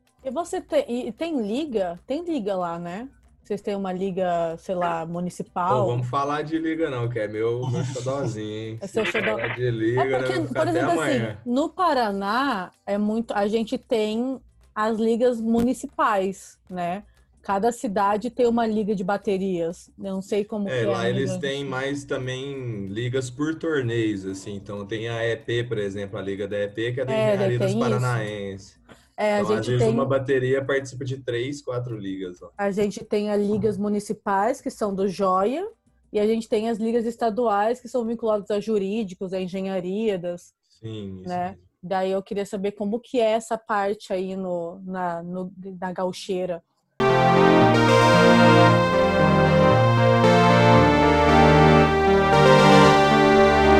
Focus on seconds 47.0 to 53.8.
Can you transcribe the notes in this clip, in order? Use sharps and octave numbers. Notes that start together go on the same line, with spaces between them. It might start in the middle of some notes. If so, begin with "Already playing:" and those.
Already playing: C3 A3 G4
F3
D#4
A#2
A#4
A#3 C5
C5
F3
A#2
F2 C5
G3
D#3
C4
A#2
A#3
F3 A4
D4
D#2
A#3
D#3 G4
D#2
D#2
G3
D3 A#4
C5
D4 A#4
D5
D2 G4
A3
D3
D#4